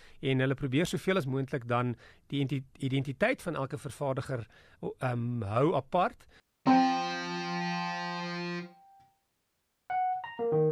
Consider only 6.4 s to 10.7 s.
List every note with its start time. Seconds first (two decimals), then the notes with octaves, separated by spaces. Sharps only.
6.67 F3 C4 F4 G5 A#5
9.90 F#5
10.24 A#5
10.39 A#3
10.52 D#3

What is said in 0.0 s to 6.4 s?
en hulle probeer soveel as moontlik dan die identiteit van elke vervaardiger ehm um, hou apart.